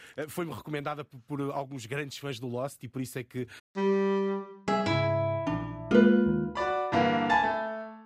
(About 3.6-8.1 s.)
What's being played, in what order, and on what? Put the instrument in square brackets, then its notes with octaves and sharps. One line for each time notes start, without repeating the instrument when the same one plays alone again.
[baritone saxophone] G3
[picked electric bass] G3 C4 [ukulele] G#4 [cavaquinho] E5
[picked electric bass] G#2 C#3 [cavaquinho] E4
[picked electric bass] A#1 E3 [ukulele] D4
[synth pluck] G#3 A#3 [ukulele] F4 B4
[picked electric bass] D#2 D#3
[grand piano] F#4 D5 B5
G2 D3 E3 A#3
G#5 A5 B5 A6
A3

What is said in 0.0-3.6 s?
Uh, Foi-me recomendada por, por, alguns grandes fãs do Lost e por isso é que,